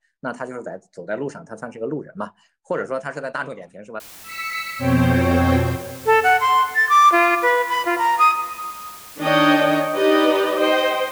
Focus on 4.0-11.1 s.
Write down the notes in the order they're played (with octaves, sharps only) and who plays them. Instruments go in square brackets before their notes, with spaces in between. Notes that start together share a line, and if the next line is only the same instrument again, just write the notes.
[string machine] E6 B6 C#7
F2 B2 C4 C5 C#5 G5
[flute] A4
F#5
C6
A6
D6
F4
B4
B5
F4
A#5
D#6
[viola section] D#3 D4 C#5 D#5 G5
D#4 G4 B4 D5 D#5
C5 D#5 G5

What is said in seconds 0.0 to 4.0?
那他就是在走在路上，他算是个路人嘛，或者说他是在大众点评是吧？